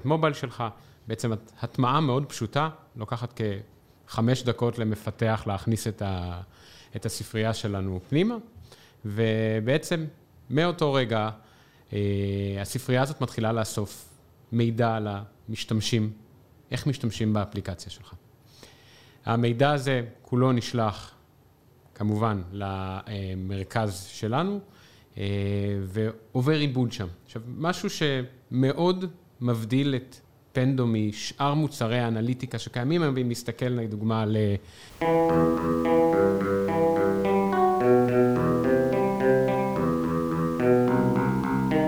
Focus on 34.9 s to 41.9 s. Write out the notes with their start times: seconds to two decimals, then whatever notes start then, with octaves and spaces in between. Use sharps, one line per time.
35.01 E3
35.29 E2
35.57 E2
35.85 E3
36.13 G2
36.41 G2
36.68 E3
36.96 G2
37.25 G3
37.53 F#4
37.80 B2
38.08 B2
38.36 E2
38.64 C3
38.93 G3
39.20 C3
39.48 G3
39.76 E2
40.04 E2
40.31 E2
40.60 B2
40.88 C2
41.16 C2
41.44 C2
41.71 D#3